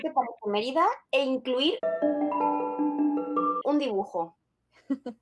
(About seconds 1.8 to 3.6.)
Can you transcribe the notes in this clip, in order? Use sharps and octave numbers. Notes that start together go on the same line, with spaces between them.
B4 E5
D4 D5
D4 G5
B5
B4 A5
B4
D4
D4
B4
B4 D6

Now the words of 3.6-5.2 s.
un dibujo.